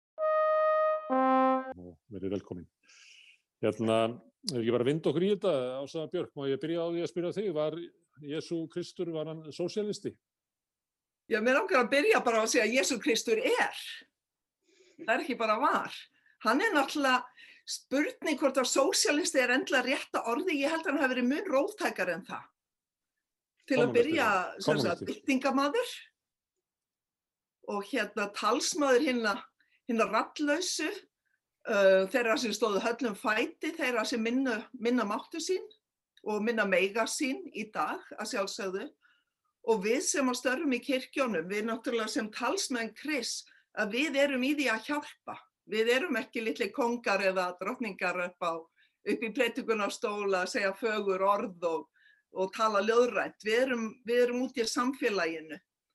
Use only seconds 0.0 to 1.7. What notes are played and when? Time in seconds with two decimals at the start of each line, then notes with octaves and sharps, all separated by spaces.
0.20 D#5
1.10 C4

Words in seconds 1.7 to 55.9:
og verið velkomin. Hérna, ef ég var að vinda okkur í þetta, Ása Björk, má ég byrja á því að spyrja þig, var Jésu Kristur, var hann sósialisti? Já, mér ákveður að byrja bara á að segja að Jésu Kristur er. Það er ekki bara var. Hann er náttúrulega spurning hvort að sósialisti er endla rétta orði, ég held að hann hafi verið mun rótækar en það til að byrja byltingamadur og hérna talsmaður hinna, hinna rallausu, uh, þeirra sem stóðu höllum fæti, þeirra sem minna, minna máttu sín og minna meiga sín í dag að sjálfsögðu. Og við sem á störfum í kirkjónum, við náttúrulega sem talsmenn Kris, að við erum í því að hjálpa. Við erum ekki litli kongar eða drottningar upp, á, upp í breytugunastóla að segja fögur orð og og tala löðrænt. Við erum, við erum út í samfélaginu